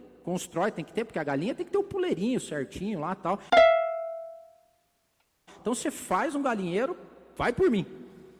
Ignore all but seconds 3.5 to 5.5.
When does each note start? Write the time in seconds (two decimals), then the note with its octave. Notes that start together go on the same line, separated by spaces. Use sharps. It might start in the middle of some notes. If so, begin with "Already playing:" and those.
3.52 E5 F5